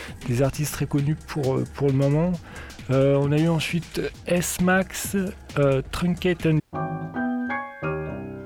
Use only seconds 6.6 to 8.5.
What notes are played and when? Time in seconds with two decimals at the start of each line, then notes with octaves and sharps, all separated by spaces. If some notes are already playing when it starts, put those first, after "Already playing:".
6.73 G#1 E3 F#4 C#5 G5 D6
7.14 B3 E4 E5 G5 G6
7.49 C#5 G#5 C#6 G#6 C7 C#7
7.82 D#2 G4 C#5 D6 F6 D#7
8.07 C2 G2